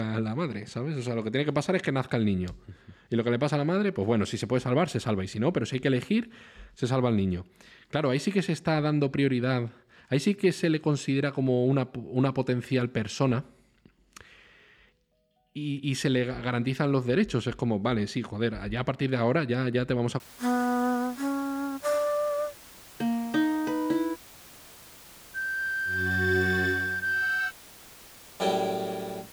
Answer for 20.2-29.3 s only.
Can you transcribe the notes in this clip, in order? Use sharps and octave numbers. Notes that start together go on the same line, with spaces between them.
B3
C#4
D5
A#3
D#4
B4
E4
G6
F#2 F#4 A6
F#5 E6 G6
F#2 A2 G3 E4 G5